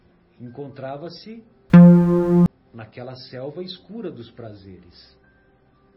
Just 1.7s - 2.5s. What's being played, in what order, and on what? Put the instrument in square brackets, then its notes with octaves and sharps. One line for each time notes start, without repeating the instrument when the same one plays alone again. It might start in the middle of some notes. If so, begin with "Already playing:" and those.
[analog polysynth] F3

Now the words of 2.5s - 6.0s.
naquela selva escura dos prazeres,